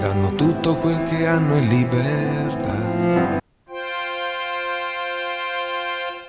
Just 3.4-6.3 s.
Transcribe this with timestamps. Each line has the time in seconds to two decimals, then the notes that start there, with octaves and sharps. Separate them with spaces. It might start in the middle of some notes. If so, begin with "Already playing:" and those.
3.69 F4 C5 G5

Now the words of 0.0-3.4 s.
danno tutto quel che hanno in libertà.